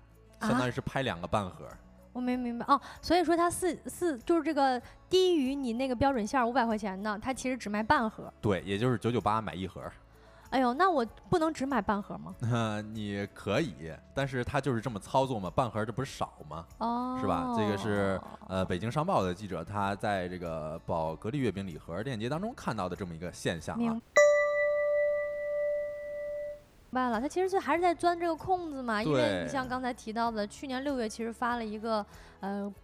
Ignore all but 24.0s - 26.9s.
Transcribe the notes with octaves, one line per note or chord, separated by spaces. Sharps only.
D5 B6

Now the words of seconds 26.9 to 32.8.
白了，他其实就还是在钻这个空子嘛，因为你像刚才提到的，去年六月其实发了一个呃